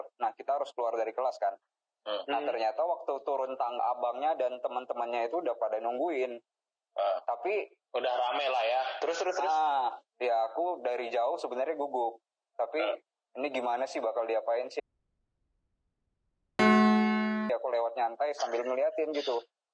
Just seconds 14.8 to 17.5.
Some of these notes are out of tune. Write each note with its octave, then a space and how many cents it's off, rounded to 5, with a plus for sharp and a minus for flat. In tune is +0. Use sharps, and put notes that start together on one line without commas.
A3 -40 F#4 +0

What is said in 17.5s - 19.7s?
Aku lewat nyantai sambil ngeliatin gitu.